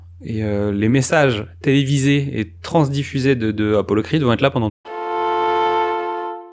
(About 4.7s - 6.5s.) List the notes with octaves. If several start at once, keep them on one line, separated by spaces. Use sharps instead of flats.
F4 A4